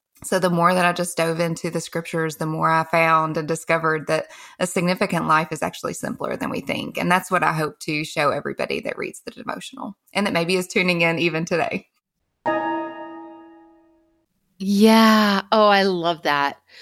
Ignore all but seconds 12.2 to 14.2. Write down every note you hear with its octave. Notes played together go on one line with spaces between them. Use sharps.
E4 D#5 G#5 A#5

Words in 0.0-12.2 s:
so the more that I just dove into the scriptures, the more I found and discovered that a significant life is actually simpler than we think. And that's what I hope to show everybody that reads the devotional and that maybe is tuning in even today.